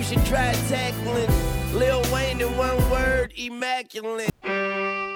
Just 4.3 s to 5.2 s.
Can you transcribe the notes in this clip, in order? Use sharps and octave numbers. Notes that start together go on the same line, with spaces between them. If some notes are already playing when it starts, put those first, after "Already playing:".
G3 G4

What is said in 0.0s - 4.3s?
should try tackling. Lil Wayne in one word, immaculate.